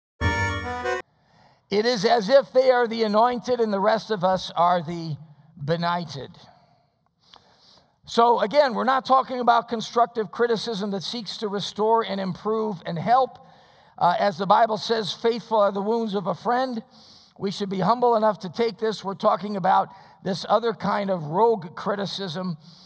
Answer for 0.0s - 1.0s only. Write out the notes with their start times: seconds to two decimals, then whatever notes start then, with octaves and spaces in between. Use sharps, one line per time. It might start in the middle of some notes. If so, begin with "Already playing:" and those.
0.21 E2 G2 A#4 D5 C#6
0.64 B3
0.84 F#4 B4 C5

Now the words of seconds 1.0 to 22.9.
It is as if they are the anointed and the rest of us are the benighted. So, again, we're not talking about constructive criticism that seeks to restore and improve and help. Uh, as the Bible says, faithful are the wounds of a friend. We should be humble enough to take this. We're talking about this other kind of rogue criticism